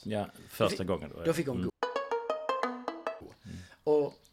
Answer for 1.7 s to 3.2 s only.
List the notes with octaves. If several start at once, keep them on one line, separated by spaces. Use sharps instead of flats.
B4
C#5
A#4
D#5
C5
B3
E4
E5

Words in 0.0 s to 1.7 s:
Ja, första fick, gången då. Då fick hon mm.